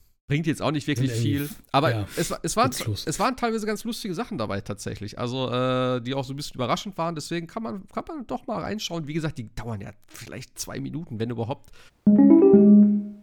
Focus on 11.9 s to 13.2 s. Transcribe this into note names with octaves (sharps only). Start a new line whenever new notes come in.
G#3
C#4
E4
G4
G#3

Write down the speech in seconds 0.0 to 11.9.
bringt jetzt auch nicht wirklich viel. Aber ja, es, es, waren, es waren teilweise ganz lustige Sachen dabei tatsächlich. Also, äh, die auch so ein bisschen überraschend waren. Deswegen kann man, kann man doch mal reinschauen. Wie gesagt, die dauern ja vielleicht zwei Minuten, wenn überhaupt.